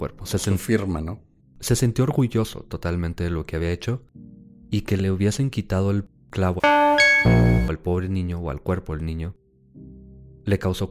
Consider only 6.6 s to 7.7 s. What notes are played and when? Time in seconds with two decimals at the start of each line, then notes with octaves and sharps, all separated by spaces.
6.64 D4
6.98 G#6 C#7
7.25 A#1